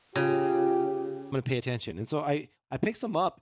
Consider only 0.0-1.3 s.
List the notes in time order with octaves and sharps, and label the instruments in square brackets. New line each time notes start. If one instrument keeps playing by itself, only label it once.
[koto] C#3 [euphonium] F4 [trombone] G4